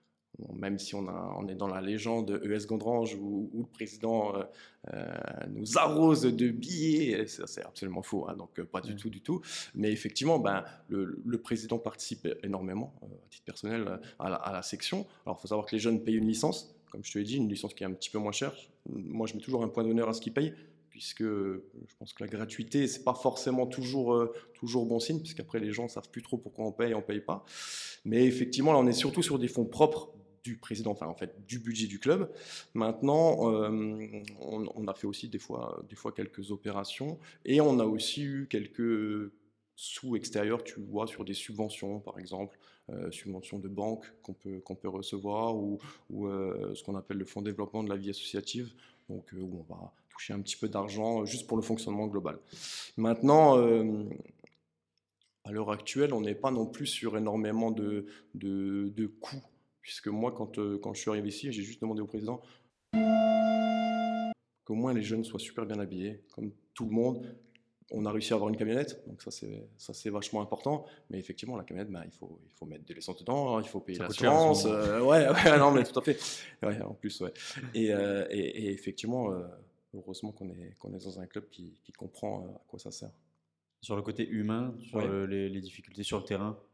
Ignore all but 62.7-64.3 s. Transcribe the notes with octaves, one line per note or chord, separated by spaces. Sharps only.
A3 F5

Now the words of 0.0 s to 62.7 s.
même si on, a, on, est dans la légende ES Gondrange où, le président euh, euh, nous arrose de billets, c'est absolument faux, hein, donc euh, pas du tout, du tout. Mais effectivement, ben, le, le président participe énormément, à titre personnel, à la, à la section. Alors, il faut savoir que les jeunes payent une licence, comme je te l'ai dit, une licence qui est un petit peu moins chère. Moi, je mets toujours un point d'honneur à ce qu'ils payent puisque je pense que la gratuité c'est pas forcément toujours toujours bon signe puisqu'après les gens savent plus trop pourquoi on paye et on paye pas mais effectivement là on est surtout sur des fonds propres du président, enfin en fait du budget du club. Maintenant, euh, on, a fait aussi des fois, des fois quelques opérations et on a aussi eu quelques sous extérieurs, tu vois, sur des subventions, par exemple, euh, subventions de banque qu'on peut, qu'on peut recevoir ou, euh, ce qu'on appelle le fonds développement de la vie associative, donc où on va toucher un petit peu d'argent juste pour le fonctionnement global. Maintenant, à l'heure actuelle, on n'est pas non plus sur énormément de, de, de coûts Puisque moi, quand, euh, quand je suis arrivé ici, j'ai juste demandé au président